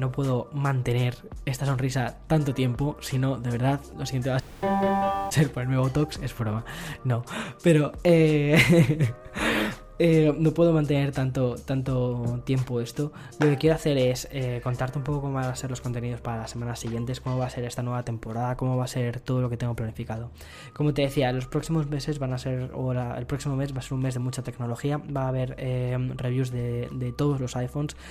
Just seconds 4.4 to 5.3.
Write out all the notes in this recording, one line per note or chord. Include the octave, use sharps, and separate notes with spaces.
G3
G3
D4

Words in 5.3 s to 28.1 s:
ser por el nuevo Tox, es broma, no, pero eh, Eh, no puedo mantener tanto, tanto tiempo esto. Lo que quiero hacer es eh, contarte un poco cómo van a ser los contenidos para las semanas siguientes, cómo va a ser esta nueva temporada, cómo va a ser todo lo que tengo planificado. Como te decía, los próximos meses van a ser, o el próximo mes va a ser un mes de mucha tecnología. Va a haber eh, reviews de, de, todos los iPhones